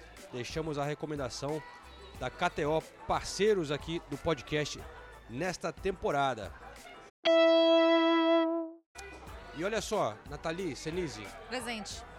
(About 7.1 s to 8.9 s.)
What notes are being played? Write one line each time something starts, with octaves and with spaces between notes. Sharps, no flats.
E4 E5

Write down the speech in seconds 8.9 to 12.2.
E olha só, Nathalie Senise, Presente.